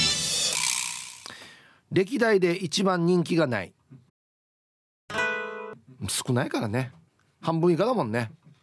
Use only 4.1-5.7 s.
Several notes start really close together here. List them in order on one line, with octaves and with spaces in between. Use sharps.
G#3 A3 B4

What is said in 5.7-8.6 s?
少ないからね。半分以下だもんね